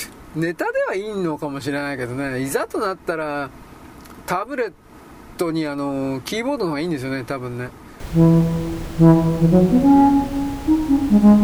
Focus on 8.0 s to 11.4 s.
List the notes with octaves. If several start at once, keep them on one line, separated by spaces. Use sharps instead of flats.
E3
E3
E3
F#3
B3
C#4
D#4
C#4
G#3
G#3